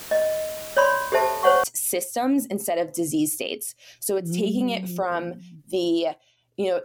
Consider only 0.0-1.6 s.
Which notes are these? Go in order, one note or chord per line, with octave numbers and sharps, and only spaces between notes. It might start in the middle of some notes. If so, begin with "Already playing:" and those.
D#5
C#5 D5 B5 C6
G4 A4 C5 E5 A5
C5 C#5 F#5 C#6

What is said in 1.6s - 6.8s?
systems instead of disease states. So it's taking it from mm. the you know,